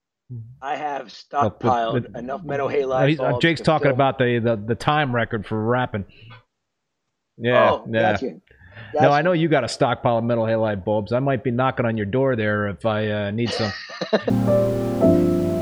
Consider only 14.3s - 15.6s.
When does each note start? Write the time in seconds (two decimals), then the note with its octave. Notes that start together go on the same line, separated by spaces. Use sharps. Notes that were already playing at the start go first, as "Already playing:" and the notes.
Already playing: A#2 G3 C4
14.47 D5
15.01 G2 F3 C4 E5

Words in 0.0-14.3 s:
I have stockpiled but, but, enough metal halide. Uh, Jake's talking fill. about the, the the time record for rapping. Yeah, oh, yeah. Gotcha. No, I know you got a stockpile of metal halide bulbs. I might be knocking on your door there if I uh, need some.